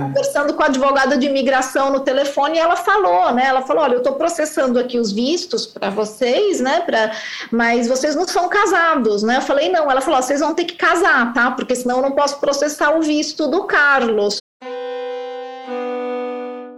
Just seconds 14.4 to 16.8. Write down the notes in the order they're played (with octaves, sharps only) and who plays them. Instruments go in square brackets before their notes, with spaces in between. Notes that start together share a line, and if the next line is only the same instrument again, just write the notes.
[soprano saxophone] C4 [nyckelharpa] B4
[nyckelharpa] B3 D4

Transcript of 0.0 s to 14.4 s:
conversando com a advogada de imigração no telefone e ela falou, né? Ela falou: olha, eu estou processando aqui os vistos para vocês, né? Pra, mas vocês não são casados, né? Eu falei: não. Ela falou: vocês vão ter que casar, tá? Porque senão eu não posso processar o visto do Carlos.